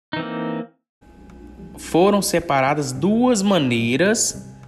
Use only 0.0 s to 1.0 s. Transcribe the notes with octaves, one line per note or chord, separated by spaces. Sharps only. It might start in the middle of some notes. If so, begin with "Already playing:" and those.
E3 A#3 C4 D#4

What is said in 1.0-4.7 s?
foram separadas duas maneiras